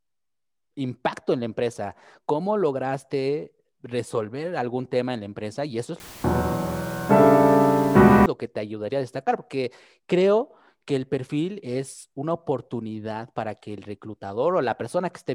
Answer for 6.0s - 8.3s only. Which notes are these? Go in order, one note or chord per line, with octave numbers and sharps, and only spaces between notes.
E2 B2 F#3
C#3 G3 D4 A4 E5
C#2 B2 G3 B3 F#4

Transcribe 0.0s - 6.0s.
impacto en la empresa, cómo lograste resolver algún tema en la empresa y eso es